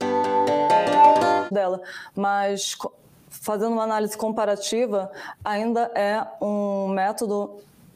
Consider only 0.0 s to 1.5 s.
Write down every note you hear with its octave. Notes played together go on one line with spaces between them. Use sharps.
G2 B3
G2
D3
F3 G#3
D4
G2
D#4
G2
F4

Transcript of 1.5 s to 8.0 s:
dela, mas fazendo uma análise comparativa, ainda é um método